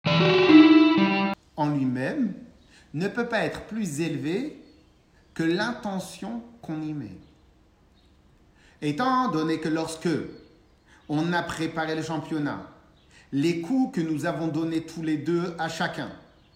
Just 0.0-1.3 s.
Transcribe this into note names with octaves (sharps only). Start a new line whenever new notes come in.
E3 D5
F#4 G4
D#4 E4
G3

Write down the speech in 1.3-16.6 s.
en lui-même ne peut pas être plus élevé que l'intention qu'on y met. Étant donné que lorsque on a préparé le championnat, les coups que nous avons donnés tous les deux à chacun,